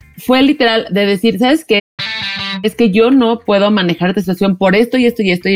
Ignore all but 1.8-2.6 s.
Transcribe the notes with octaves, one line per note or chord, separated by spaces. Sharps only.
G3
A3
G3
G3